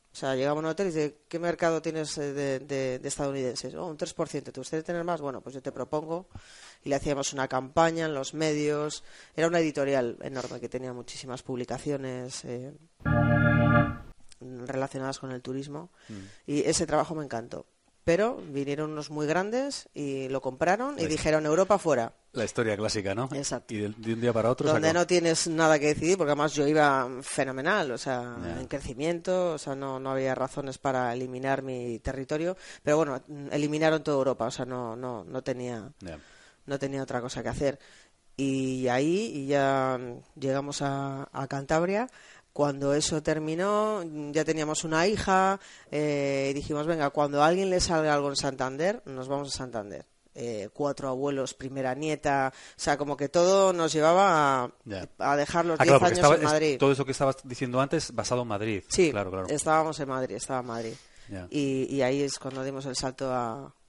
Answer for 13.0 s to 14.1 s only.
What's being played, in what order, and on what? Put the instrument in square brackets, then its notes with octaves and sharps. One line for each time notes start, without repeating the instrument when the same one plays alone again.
[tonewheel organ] D#2 A#2 D3 D5 F5 G#5